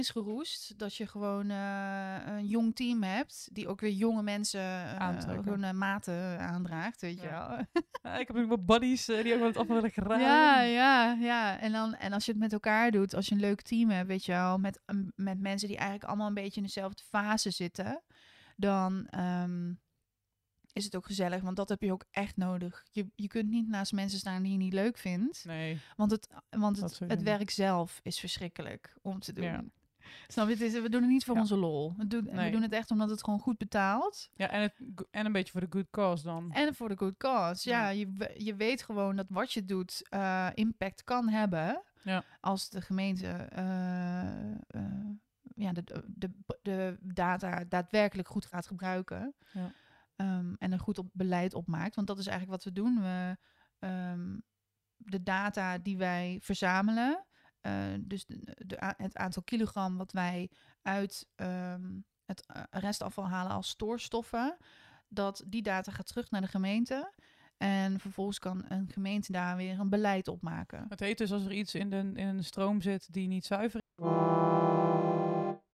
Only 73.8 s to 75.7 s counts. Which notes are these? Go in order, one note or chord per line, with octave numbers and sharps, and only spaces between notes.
D#3 E3 G3 F4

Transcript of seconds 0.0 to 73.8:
is geroest. Dat je gewoon eh, een jong team hebt die ook weer jonge mensen eh, maten aandraagt, weet je wel. Ja, ik heb ook wel buddies die ook wel het af willen. Ja, ja, ja. En, dan, en als je het met elkaar doet, als je een leuk team hebt, weet je wel, met, met mensen die eigenlijk allemaal een beetje in dezelfde fase zitten, dan ehm, is het ook gezellig, want dat heb je ook echt nodig. Je, je kunt niet naast mensen staan die je niet leuk vindt, Nee, want het, want het, het werk zelf is verschrikkelijk om te doen. Ja. Snap je? Het is, we doen het niet voor Ja. onze lol. We doen, we Nee. doen het echt omdat het gewoon goed betaalt. ja, en, het, en een beetje voor de good cause dan. En voor de good cause. Ja, Ja. je, we- je weet gewoon dat wat je doet eh, impact kan hebben. Ja. Als de gemeente eh, eh, ja, de, de, de data daadwerkelijk goed gaat gebruiken. Ja. Ehm, en er goed op beleid opmaakt. Want dat is eigenlijk wat we doen. We, ehm, de data die wij verzamelen. eh, dus de, het aantal kilogram wat wij uit ehm, het eh, restafval halen als stoorstoffen. Dat die data gaat terug naar de gemeente. En vervolgens kan een gemeente daar weer een beleid op maken. Het heet dus als er iets in de, in een stroom zit die niet zuiver